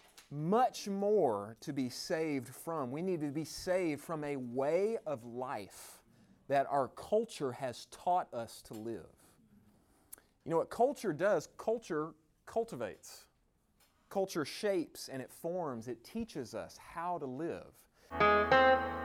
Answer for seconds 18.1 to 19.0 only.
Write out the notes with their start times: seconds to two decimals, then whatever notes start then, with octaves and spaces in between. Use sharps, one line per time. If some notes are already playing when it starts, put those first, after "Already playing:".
Already playing: E2 A3 C#4
18.20 G#3
18.51 C4